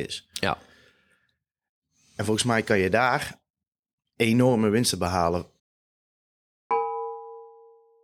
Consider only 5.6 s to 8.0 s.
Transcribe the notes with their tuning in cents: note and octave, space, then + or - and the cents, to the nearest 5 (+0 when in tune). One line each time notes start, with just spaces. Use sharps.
A#4 -30 G#5 -20 B5 +0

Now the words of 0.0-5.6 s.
is. Ja. En volgens mij kan je daar enorme winsten behalen